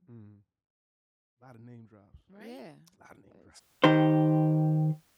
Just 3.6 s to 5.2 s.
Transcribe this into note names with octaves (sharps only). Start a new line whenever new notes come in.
D#3 D#4 G4 C5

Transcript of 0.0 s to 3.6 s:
Mm. A lot of name drops. Right? Yeah. A lot of name drops.